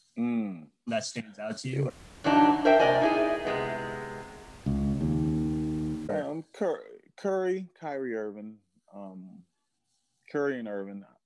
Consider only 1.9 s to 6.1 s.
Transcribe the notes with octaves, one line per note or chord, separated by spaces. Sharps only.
G2 E3 F#3 D4 D#4
A#4 C5 E5 G5
C3 A#3 A#4 D5 D#5 G#5
D#4 E4 G#4
C3 G#3 B3
C#2
D#2